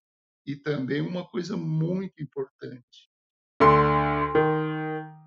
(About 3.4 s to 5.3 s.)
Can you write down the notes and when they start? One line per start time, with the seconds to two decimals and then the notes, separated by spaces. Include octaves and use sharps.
3.60 D2 D3 C6
4.35 D#3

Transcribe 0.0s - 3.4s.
e também uma coisa muito importante,